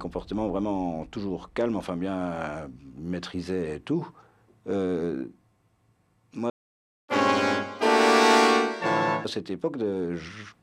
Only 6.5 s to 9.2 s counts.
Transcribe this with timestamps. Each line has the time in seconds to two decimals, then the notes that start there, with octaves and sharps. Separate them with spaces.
7.11 G2 A#2 G#3 C4 C#4
7.82 A3 A#3 D4 E4 F#4 G4
8.82 A2 D3 E3 F3 C#5 A5